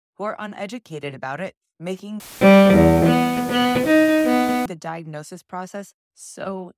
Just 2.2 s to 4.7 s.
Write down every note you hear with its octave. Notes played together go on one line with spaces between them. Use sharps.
G3
E2
B3
B3
D#4
B3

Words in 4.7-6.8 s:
the diagnosis process so